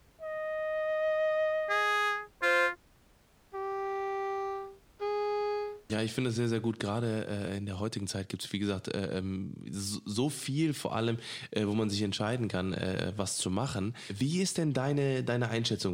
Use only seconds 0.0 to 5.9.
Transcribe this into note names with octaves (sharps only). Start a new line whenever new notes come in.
D#5
G#4
F4 C5
G4
G#4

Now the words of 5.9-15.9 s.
Ja, ich finde es sehr, sehr gut. Gerade äh, in der heutigen Zeit gibt es, wie gesagt, äh, ähm, so, so viel vor allem, äh, wo man sich entscheiden kann, äh, was zu machen. Wie ist denn deine, deine Einschätzung?